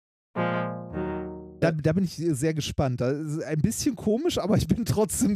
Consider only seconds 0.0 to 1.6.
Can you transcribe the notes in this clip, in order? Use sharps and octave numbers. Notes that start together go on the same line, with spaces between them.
A#2 F3 G#3
D#2 D#3 F#3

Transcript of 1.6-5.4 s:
da, da bin ich sehr gespannt. Ein bisschen komisch, aber ich bin trotzdem